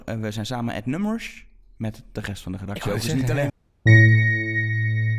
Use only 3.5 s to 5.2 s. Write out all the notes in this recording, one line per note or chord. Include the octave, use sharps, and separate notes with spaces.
A2 A#6 C#7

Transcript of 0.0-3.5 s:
en we zijn samen Ed Nummers. Met de rest van de redactie. Wou Dus niet alleen ja.